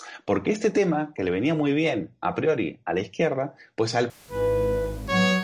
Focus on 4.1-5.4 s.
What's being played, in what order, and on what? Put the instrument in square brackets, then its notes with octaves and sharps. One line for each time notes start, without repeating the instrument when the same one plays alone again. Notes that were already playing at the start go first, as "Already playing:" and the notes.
[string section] G#1 [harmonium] E3 B4
[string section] F#3 [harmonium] B3 [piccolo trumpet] C#5